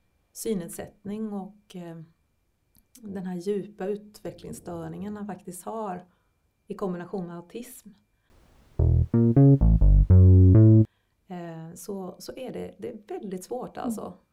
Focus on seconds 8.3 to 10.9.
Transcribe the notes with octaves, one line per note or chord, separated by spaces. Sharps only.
E1
A#2
C#3
A1
G1
F#2
A2